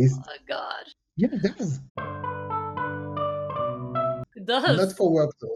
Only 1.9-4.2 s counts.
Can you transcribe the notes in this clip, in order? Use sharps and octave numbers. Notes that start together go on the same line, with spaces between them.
G2 D3 C5
B4
A4
G2 D3 B4
D5
C5
C2 B2 D5
E5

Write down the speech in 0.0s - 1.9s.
Oh god, Yeah, it does.